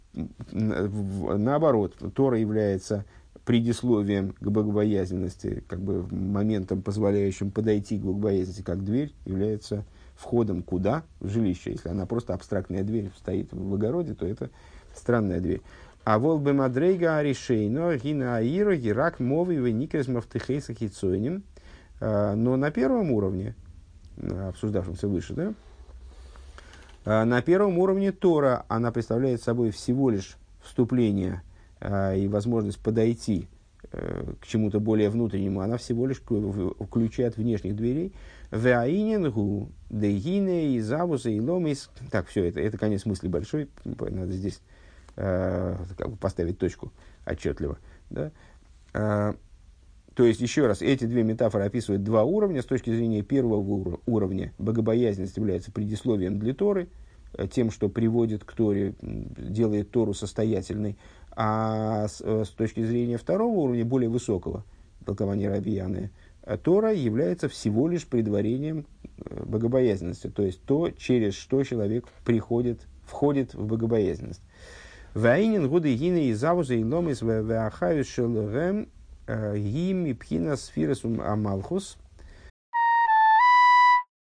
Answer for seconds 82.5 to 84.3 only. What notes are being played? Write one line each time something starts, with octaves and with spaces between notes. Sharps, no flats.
A#5
A5
B5